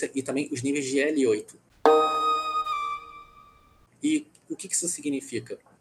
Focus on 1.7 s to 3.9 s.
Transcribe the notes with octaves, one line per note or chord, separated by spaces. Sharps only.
D#3 D#6
D#6
D6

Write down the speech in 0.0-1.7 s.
e também os níveis de L8.